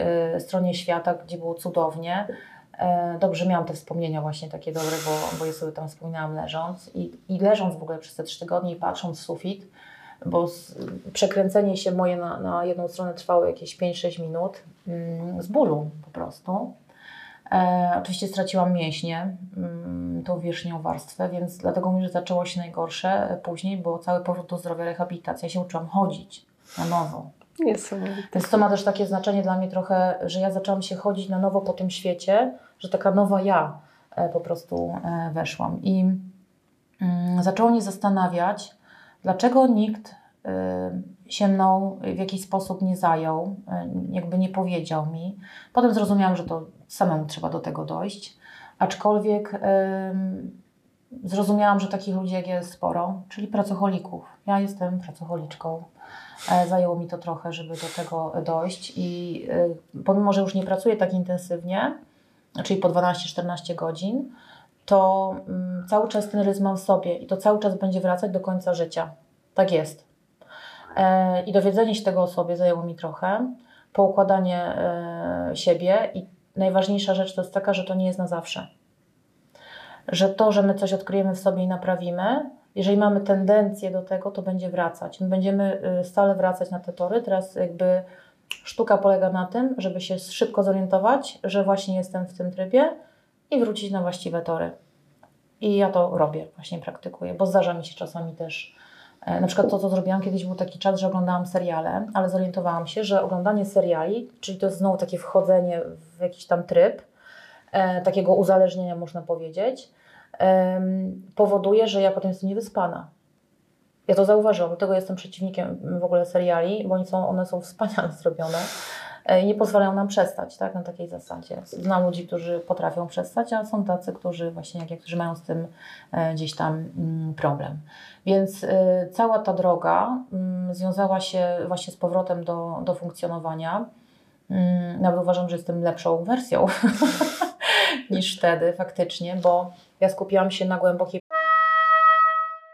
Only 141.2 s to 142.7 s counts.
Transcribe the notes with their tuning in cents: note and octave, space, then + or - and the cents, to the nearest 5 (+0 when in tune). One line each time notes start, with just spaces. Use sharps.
E5 -45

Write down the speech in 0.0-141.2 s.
e, stronie świata, gdzie było cudownie. E, dobrze, miałam te wspomnienia właśnie takie dobre, bo, bo je sobie tam wspominałam leżąc i, i leżąc w ogóle przez te trzy tygodnie i patrząc w sufit, bo z, przekręcenie się moje na, na jedną stronę trwało jakieś 5-6 minut mm, z bólu po prostu. E, oczywiście straciłam mięśnie, mm, tą wierzchnią warstwę, więc dlatego mi, że zaczęło się najgorsze później, bo cały powrót do zdrowia, rehabilitacja. Ja się uczyłam chodzić na nowo. Więc to ma też takie znaczenie dla mnie trochę, że ja zaczęłam się chodzić na nowo po tym świecie, że taka nowa ja e, po prostu e, weszłam. I mm, zaczęło mnie zastanawiać, dlaczego nikt e, się mną w jakiś sposób nie zajął, jakby nie powiedział mi. Potem zrozumiałam, że to samemu trzeba do tego dojść, aczkolwiek zrozumiałam, że takich ludzi jak jest sporo, czyli pracocholików. Ja jestem pracocholiczką. Zajęło mi to trochę, żeby do tego dojść i pomimo, że już nie pracuję tak intensywnie, czyli po 12-14 godzin, to mm, cały czas ten rytm mam w sobie i to cały czas będzie wracać do końca życia. Tak jest. E, I dowiedzenie się tego o sobie zajęło mi trochę, poukładanie e, siebie i najważniejsza rzecz to jest taka, że to nie jest na zawsze. Że to, że my coś odkryjemy w sobie i naprawimy, jeżeli mamy tendencję do tego, to będzie wracać. My będziemy y, stale wracać na te tory. Teraz jakby Sztuka polega na tym, żeby się szybko zorientować, że właśnie jestem w tym trybie i wrócić na właściwe tory. I ja to robię, właśnie praktykuję, bo zdarza mi się czasami też. E, na przykład to, co zrobiłam kiedyś, był taki czas, że oglądałam seriale, ale zorientowałam się, że oglądanie seriali, czyli to jest znowu takie wchodzenie w jakiś tam tryb, e, takiego uzależnienia, można powiedzieć, powoduje, że ja potem jestem niewyspana. Ja to zauważyłam, dlatego jestem przeciwnikiem w ogóle seriali, bo one są, one są wspaniale zrobione e, i nie pozwalają nam przestać, tak, na takiej zasadzie. Znam ludzi, którzy potrafią przestać, a są tacy, którzy właśnie, jak, którzy mają z tym e, gdzieś tam mm, problem. Więc e, cała ta droga mm, związała się właśnie z powrotem do, do funkcjonowania. Mm, nawet uważam, że jestem lepszą wersją niż wtedy faktycznie, bo ja skupiłam się na głębokiej